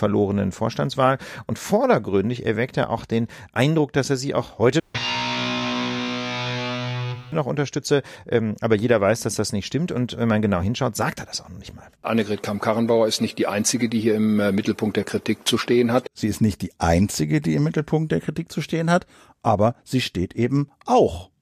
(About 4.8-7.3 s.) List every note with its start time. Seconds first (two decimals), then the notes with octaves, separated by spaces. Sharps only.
4.95 B2 A#5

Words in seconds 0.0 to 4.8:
verlorenen Vorstandswahl und vordergründig erweckt er auch den Eindruck, dass er sie auch heute